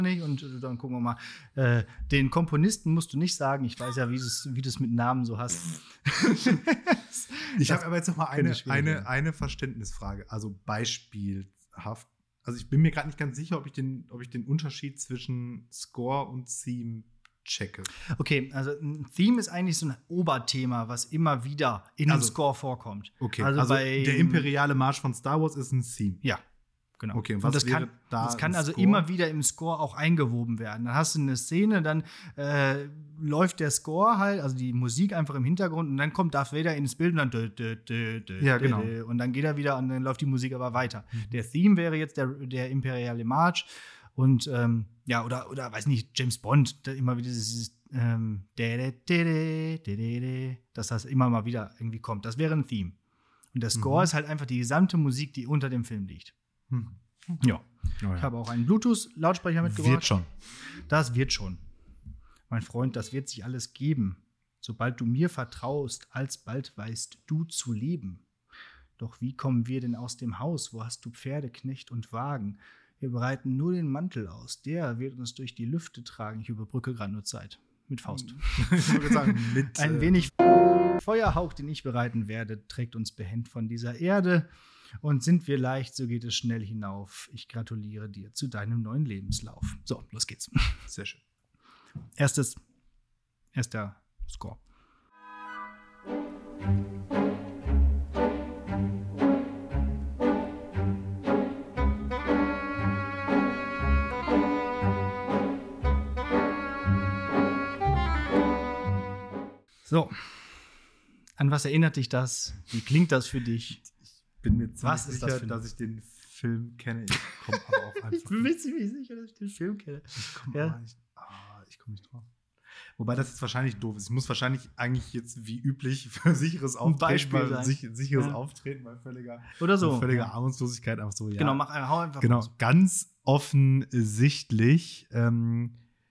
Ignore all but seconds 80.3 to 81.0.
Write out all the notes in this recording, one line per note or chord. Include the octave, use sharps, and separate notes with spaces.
F2 D#3 F#3 F4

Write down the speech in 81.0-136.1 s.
Feuerhauch, den ich bereiten werde, trägt uns behend von dieser Erde. Und sind wir leicht, so geht es schnell hinauf. Ich gratuliere dir zu deinem neuen Lebenslauf. So, los geht's. Sehr schön. Erstes, erster Score. So. An was erinnert dich das? Wie klingt das für dich? Bin mir ziemlich Was ist sicher, das dass ich den Film kenne. Ich komme aber auch einfach. mir ziemlich sicher, dass ich den Film kenne. Ich komme Ja. nicht, ah, ich komm nicht drauf. Wobei das jetzt wahrscheinlich doof ist. Ich muss wahrscheinlich eigentlich jetzt wie üblich für sicheres Auftreten, Beispiel bei, sein. sich, sicheres Ja. Auftreten bei völliger, Oder so. völliger Ja. Ahnungslosigkeit einfach so. Ja. Genau, mach hau einfach Genau, raus. ganz offensichtlich ähm,